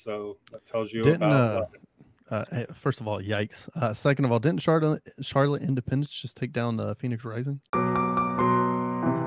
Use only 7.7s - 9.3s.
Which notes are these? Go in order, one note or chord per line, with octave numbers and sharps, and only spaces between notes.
B2 F#3 D6
D6
D6
B2 F#3 C6
C3 E3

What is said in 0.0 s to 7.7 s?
So that tells you Didn't, about. uh, hey, first of all, yikes. Uh, second of all, didn't Charlotte Charlotte Independence just take down uh, Phoenix Rising?